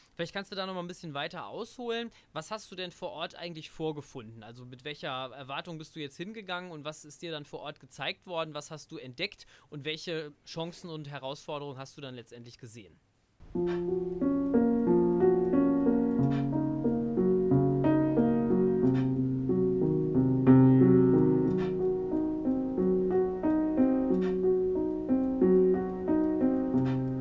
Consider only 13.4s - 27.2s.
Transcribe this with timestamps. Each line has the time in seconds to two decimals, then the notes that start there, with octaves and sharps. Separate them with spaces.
13.55 F3
13.88 F#4
14.21 C#4
14.54 A#3
14.87 F3
15.20 F#4
15.53 C#4
15.86 A#3
16.19 C#3
16.52 D#4
16.84 A#3
17.17 F#3
17.51 C#3
17.84 D#4
18.17 A#3
18.50 F#3
18.83 C3
19.16 C3
19.49 F#3
19.81 D#3
20.15 C3
20.47 C3
20.81 F#3
21.13 D#3
21.46 F#3
21.79 F#4
22.11 D#4
22.45 C4
22.78 F#3
23.11 F#4
23.43 D#4
23.77 C4
24.10 F#3
24.43 F#4
24.75 D#4
25.09 C4
25.42 F#3
25.74 F#4
26.08 D#4
26.41 C4
26.74 C3